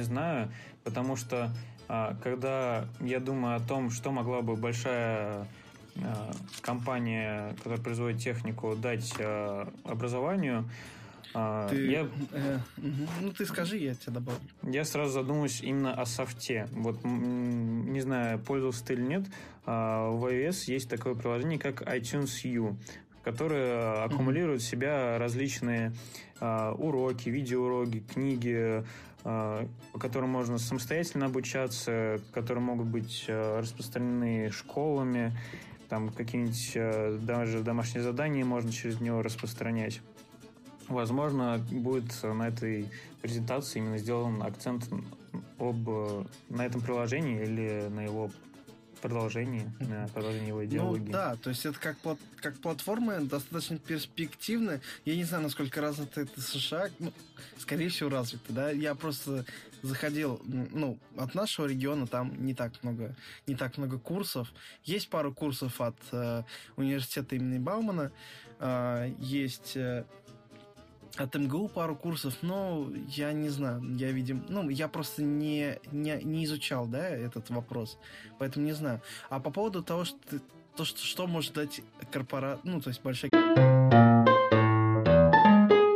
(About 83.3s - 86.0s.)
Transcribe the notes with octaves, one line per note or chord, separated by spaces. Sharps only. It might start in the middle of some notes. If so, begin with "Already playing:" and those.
E4
C3
A#2
C5
A2
E2
A5
G#3
G#4